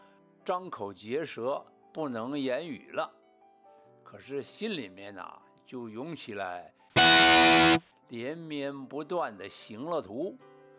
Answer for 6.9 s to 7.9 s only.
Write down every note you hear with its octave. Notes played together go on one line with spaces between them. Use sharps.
E3 F#5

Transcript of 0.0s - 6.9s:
张口结舌，不能言语了。可是心里面呐，就涌起来